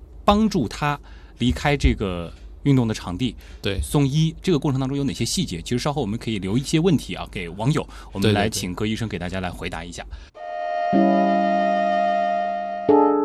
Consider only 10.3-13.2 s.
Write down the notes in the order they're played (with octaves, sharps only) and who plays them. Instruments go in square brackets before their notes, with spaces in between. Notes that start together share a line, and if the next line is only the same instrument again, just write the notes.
[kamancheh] D#5 F5
[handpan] G3 C#4 E4
D4 G#4 A4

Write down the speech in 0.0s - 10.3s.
帮助他离开这个运动的场地，对，送医？这个过程当中有哪些细节？其实稍后我们可以留一些问题啊给网友，我们来请葛医生给大家来回答一下。